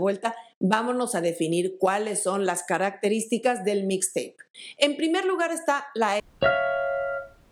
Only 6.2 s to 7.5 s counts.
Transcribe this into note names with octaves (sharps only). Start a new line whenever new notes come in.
C#5 E5 F5